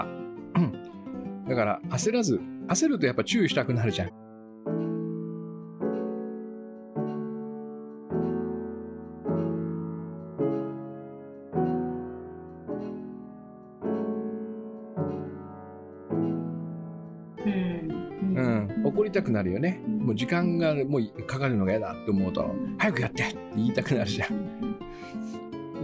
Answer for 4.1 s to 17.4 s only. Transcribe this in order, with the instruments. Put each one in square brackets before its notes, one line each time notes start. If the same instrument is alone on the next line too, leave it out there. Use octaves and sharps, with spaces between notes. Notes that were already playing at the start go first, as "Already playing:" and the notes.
Already playing: [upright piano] A2
E3 A3 D4
F#3 A3 C#4 G#4 B4
D3 A3 D4 F#4
E2 B2 F#3 A3
F#2 E3 A3 C#4 G#4
C#3 G#3 C#4 E4 G#4
E2 C#3 F#3 B3 F#4
B2 G#3 D4 F#4
G#2 F#3 A3 C#4
F#2 D3 G#3
A2 E3 G#3 B3 E4